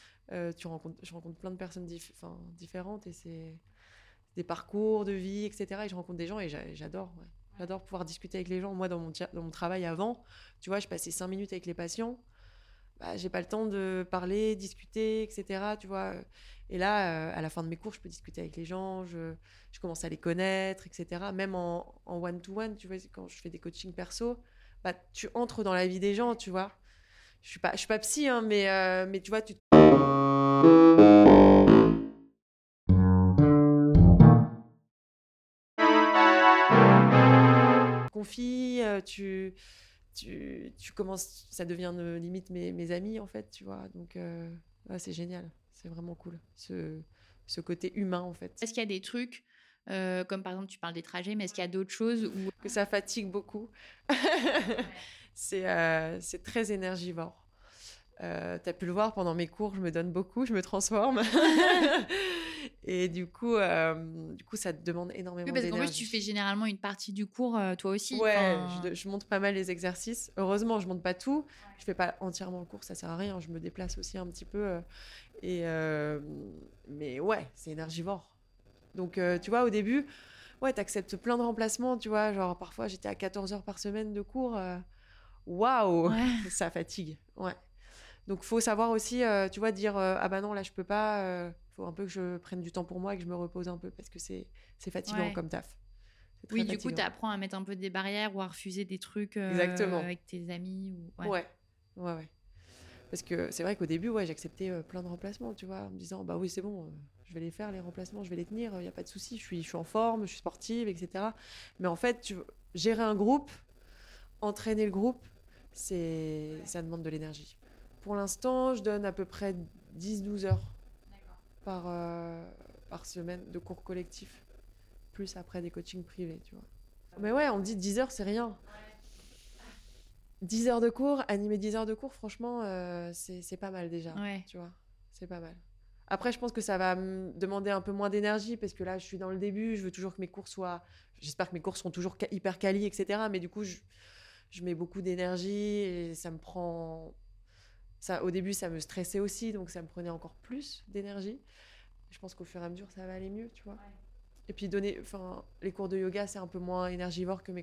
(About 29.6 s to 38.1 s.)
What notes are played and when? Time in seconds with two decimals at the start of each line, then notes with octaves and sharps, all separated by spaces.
29.72 D#2
29.91 C#3
30.63 E3
30.98 G#2
31.25 G1
31.66 A1
32.89 F#2
33.38 D3
33.95 G#1 F2
34.20 A#2 D#3 A3
35.78 A3 D#4 E4 B5
36.13 E4 F#4 C#5 F#5 A5 B5
36.69 C3 E3 G3 A3 A#3
37.09 B2 C4 G#4 A4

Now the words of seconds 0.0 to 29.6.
Euh, tu rencontres, je rencontre plein de personnes dif- différentes et c'est des parcours de vie, etc. Et je rencontre des gens et j'a- j'adore. ouais. J'adore pouvoir discuter avec les gens. Moi, dans mon, dans mon travail avant, tu vois, je passais cinq minutes avec les patients. Bah, j'ai pas le temps de parler, discuter, etc. Tu vois. Et là, euh, à la fin de mes cours, je peux discuter avec les gens, je, commence à les connaître, etc. Même en one-to-one, tu vois, quand je fais des coachings perso, bah, tu entres dans la vie des gens, tu vois. Je suis pas, je suis pas psy, hein, mais, euh, mais tu vois, tu te